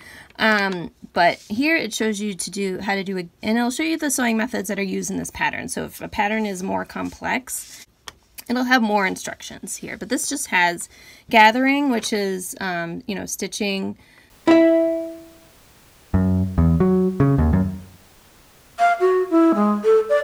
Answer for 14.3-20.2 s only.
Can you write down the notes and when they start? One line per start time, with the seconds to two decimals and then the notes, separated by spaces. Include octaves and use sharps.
14.47 E4 E5
16.14 F#2
16.58 E2
16.80 F#3
17.20 C#3
17.38 D#2
17.53 F#2
18.79 F5
19.00 F#4
19.31 E4
19.55 G#3
19.85 A4
20.09 D5